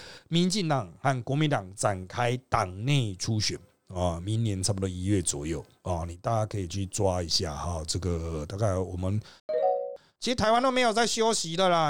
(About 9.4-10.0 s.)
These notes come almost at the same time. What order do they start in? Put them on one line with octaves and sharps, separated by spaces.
D#5 B4 C#5 F#5